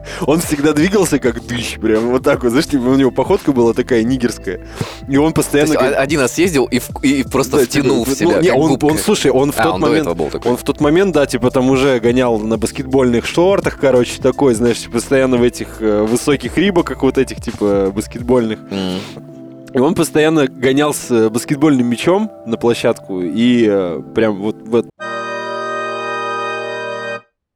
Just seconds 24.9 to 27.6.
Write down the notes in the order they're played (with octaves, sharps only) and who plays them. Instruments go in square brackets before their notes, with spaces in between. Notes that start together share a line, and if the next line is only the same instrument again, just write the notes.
[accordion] A#2 G3 D#5 D#6 G6